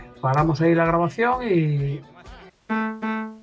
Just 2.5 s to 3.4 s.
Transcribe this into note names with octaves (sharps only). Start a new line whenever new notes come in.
A3
A3